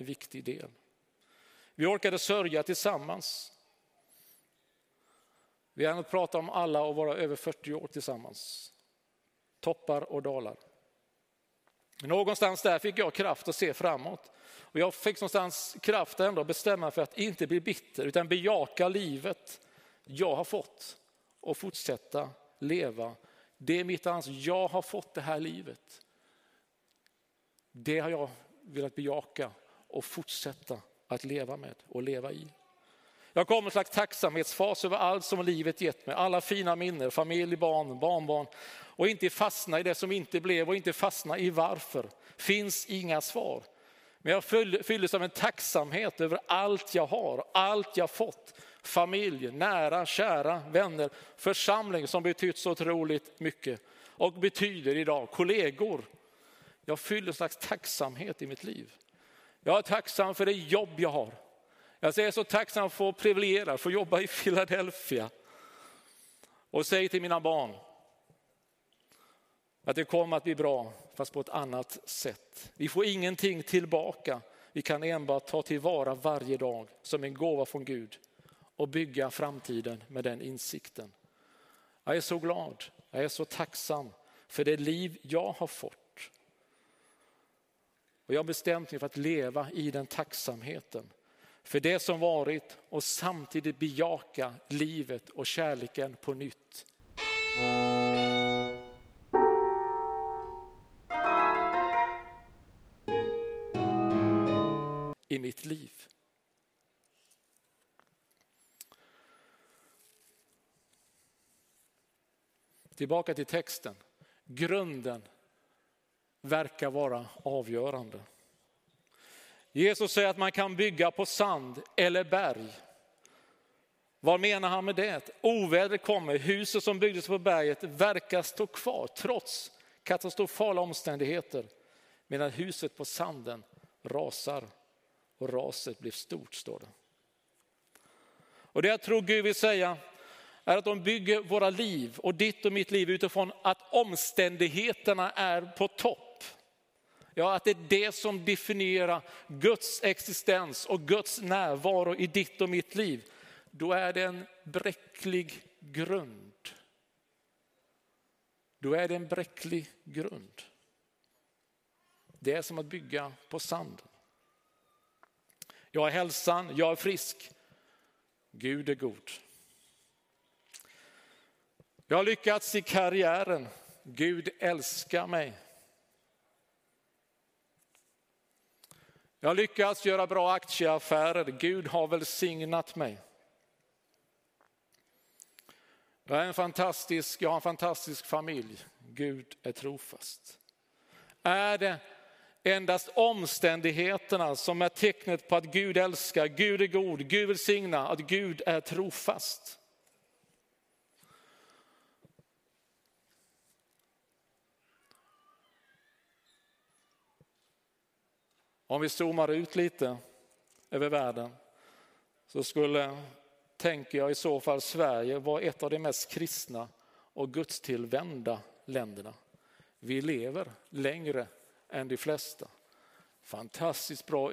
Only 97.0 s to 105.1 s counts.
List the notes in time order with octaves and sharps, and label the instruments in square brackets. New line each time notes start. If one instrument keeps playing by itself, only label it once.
[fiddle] A4
[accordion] B2 B3
[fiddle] F#5
[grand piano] F#4 G4 A4 G5 A#5
[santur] D#4 D#5 F5
F#3 A3 E4 D#6
E5 G#5
F5
F4 C5 A#5
A#4
[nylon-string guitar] G#4 A#4
[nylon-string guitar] B2 G3 F#4 [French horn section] G#3 E4
[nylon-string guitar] E2 A2 F3
D3 D5 D#5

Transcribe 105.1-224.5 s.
i mitt liv. Tillbaka till texten. Grunden verkar vara avgörande. Jesus säger att man kan bygga på sand eller berg. Vad menar han med det? Ovädret kommer, huset som byggdes på berget verkar stå kvar trots katastrofala omständigheter. Medan huset på sanden rasar och raset blir stort står det. Och det jag tror Gud vill säga är att de bygger våra liv och ditt och mitt liv utifrån att omständigheterna är på topp. Ja, att det är det som definierar Guds existens och Guds närvaro i ditt och mitt liv då är det en bräcklig grund. Då är det en bräcklig grund. Det är som att bygga på sanden. Jag har hälsan, jag är frisk. Gud är god. Jag har lyckats i karriären. Gud älskar mig. Jag har lyckats göra bra aktieaffärer. Gud har välsignat mig. Jag, är en fantastisk, jag har en fantastisk familj. Gud är trofast. Är det endast omständigheterna som är tecknet på att Gud älskar, Gud är god, Gud välsignar, att Gud är trofast? Om vi zoomar ut lite över världen så skulle tänker jag i så fall Sverige vara ett av de mest kristna och gudstillvända länderna. Vi lever längre än de flesta. Fantastiskt bra